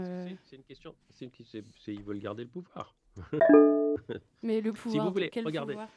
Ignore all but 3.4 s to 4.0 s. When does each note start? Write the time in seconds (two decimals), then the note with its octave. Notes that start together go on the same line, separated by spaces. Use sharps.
3.41 E5
3.45 D#5
3.49 D4
3.53 A4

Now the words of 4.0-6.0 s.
Mais le pouvoir, si vous voulez, quel regardez, pouvoir?